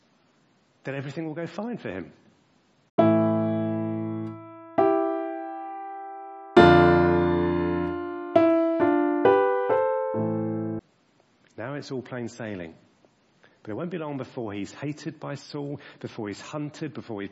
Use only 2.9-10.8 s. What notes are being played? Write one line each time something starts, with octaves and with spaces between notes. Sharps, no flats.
A2 E3 E4
E4 G4
F2 D3 D4 F4
E4
D4 F4
G4 B4
A4 C5
A2 E3